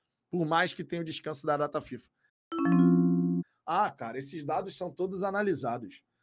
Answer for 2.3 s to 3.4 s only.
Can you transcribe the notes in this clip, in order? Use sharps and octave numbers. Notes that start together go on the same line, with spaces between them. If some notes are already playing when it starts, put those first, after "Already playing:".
E4
C#4
F3
C4
F4